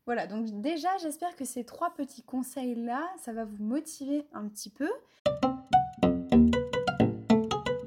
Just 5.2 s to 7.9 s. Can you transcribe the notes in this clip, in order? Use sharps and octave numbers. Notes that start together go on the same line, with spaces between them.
D5
C4
F#5
F2
D#2
B4
B4
F5
A1
A3
G#4
B4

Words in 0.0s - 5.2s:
Voilà, donc déjà, j'espère que ces trois petits conseils-là, ça va vous motiver un petit peu.